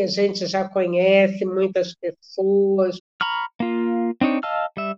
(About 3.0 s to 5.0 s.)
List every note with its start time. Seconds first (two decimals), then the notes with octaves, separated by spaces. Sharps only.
3.21 A#5 B5 C#6 F6
3.60 A#3 F4
4.21 C4 D4 D#4 C#5
4.43 D#5 F5 A5 E6 F6
4.77 G3 E5